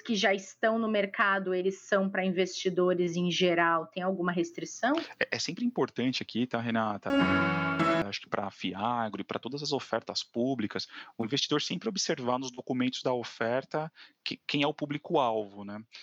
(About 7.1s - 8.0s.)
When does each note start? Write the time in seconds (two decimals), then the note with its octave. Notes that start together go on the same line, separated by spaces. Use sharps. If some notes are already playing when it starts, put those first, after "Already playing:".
Already playing: C#4
7.19 F#2 E3
7.79 E3 E4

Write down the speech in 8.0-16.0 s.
Acho que para a Fiagro e para todas as ofertas públicas, o investidor sempre observar nos documentos da oferta que, quem é o público-alvo, né?